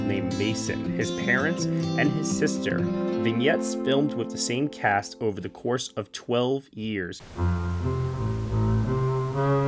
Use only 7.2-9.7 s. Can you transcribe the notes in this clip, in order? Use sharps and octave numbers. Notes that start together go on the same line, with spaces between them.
F2
C3
A1
A1
C3
C#3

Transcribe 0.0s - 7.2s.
named Mason, his parents, and his sister. Vignettes filmed with the same cast over the course of 12 years